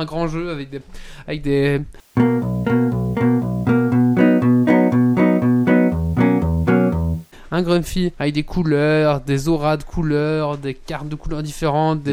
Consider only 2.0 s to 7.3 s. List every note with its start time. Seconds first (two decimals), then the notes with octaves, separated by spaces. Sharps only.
2.17 B2 A#3
2.42 B1
2.67 B2 A#3
2.92 B1
3.17 B2 A#3
3.42 B1
3.67 B2 A#3
3.92 B2
4.17 F#3 B3 D#4
4.42 B2
4.67 F#3 B3 D#4
4.92 B2
5.17 F#3 B3 D#4
5.42 B2
5.67 F#3 B3 D#4
5.92 E2
6.17 B2 F#3 A#3 C#4
6.42 E2
6.67 B2 F#3 A#3 C#4
6.92 E2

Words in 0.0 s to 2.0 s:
un grand jeu avec des, avec des,